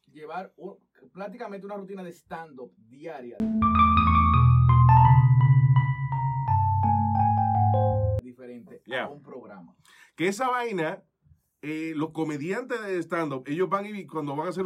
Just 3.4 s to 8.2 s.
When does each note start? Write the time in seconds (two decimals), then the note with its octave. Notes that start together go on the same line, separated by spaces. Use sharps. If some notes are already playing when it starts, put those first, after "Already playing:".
Already playing: A3
3.61 E2 D6
3.75 D#6
3.79 D6
3.97 E2 D#6
4.07 C#6
4.15 D6
4.34 B2 D#6
4.69 B2 C6
4.89 A5
4.97 A#5
5.05 C#3 B5
5.40 C#3 B5
5.76 C3 B5
6.12 C3 A#5
6.48 G2 A5
6.83 A3 G#5
7.15 G5
7.20 G#2 G#5
7.38 G5
7.55 G#2 F#5
7.74 C5
7.91 E2